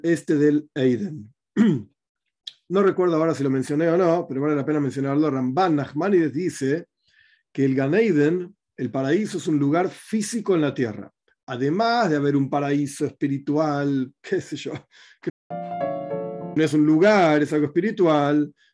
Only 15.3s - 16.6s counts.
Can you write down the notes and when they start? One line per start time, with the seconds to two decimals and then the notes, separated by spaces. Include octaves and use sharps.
15.50 F3 D5 F5
15.71 F5
15.80 D3 C#5 E5
16.10 F3 A4 C#5
16.41 F3